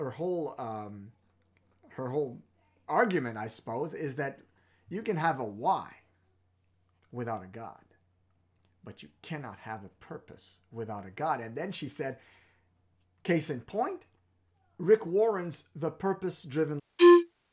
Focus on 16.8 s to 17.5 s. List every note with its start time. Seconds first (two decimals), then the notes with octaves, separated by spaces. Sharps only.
17.00 F4